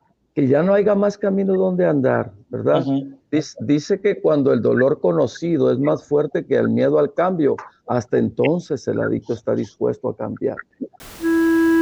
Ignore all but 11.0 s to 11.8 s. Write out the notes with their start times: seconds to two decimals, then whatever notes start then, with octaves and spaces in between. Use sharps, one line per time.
11.22 E4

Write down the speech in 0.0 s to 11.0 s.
que ya no haya más camino donde andar, ¿verdad? dice, que cuando el dolor conocido es más fuerte que el miedo al cambio, hasta entonces el adicto está dispuesto a cambiar.